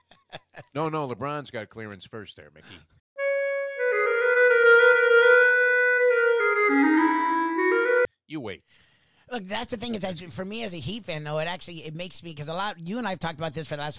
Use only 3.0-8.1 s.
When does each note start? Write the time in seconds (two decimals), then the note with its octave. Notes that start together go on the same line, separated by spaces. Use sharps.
3.18 C#5
3.78 B4
3.92 G#4
4.06 A#4
4.21 B4
4.36 B4
4.50 A#4
4.64 A#4
4.79 B4
4.94 A#4
5.09 A#4
5.23 B4
5.99 B4
6.11 A#4
6.40 G#4
6.55 G#4
6.69 C#4
6.83 D#4
6.98 E4
7.57 F#4
7.72 A#4
7.85 B4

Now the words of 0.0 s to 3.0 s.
No, no, LeBron's got clearance first there, Mickey.